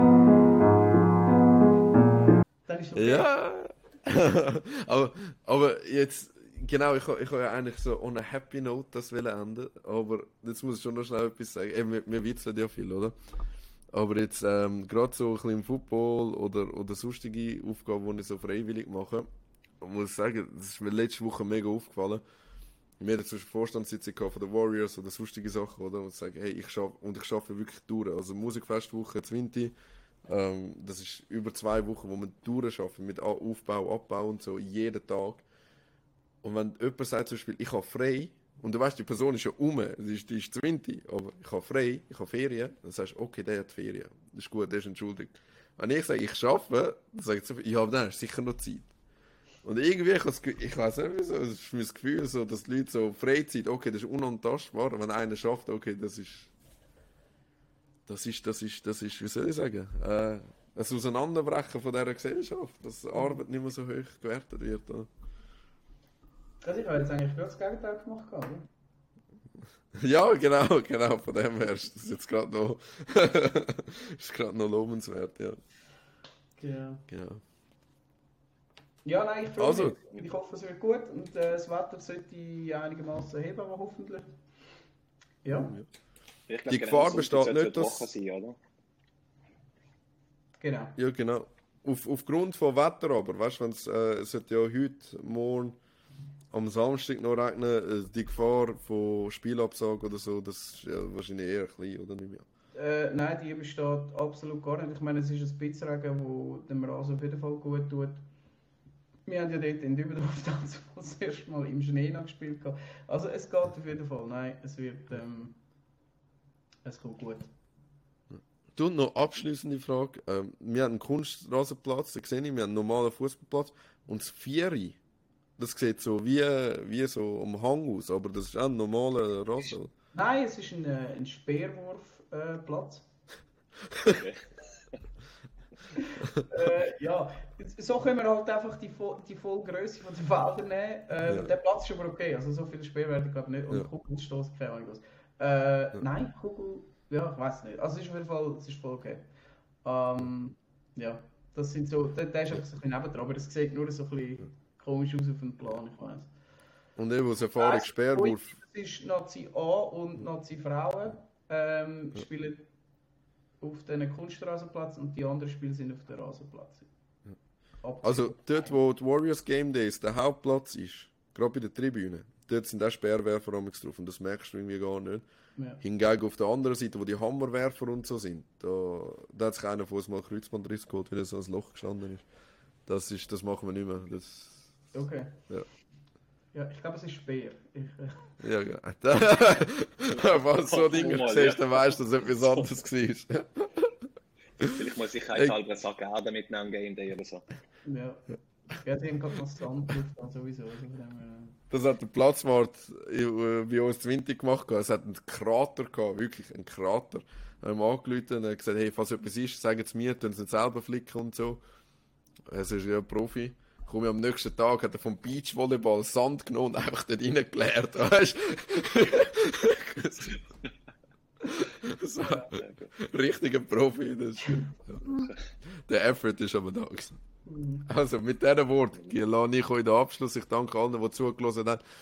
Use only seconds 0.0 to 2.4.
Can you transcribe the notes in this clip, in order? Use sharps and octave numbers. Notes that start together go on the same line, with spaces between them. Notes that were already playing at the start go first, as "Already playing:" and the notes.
Already playing: G#2 F3 B3
G#3
G#2
F3
B3
G#3
A#2
F3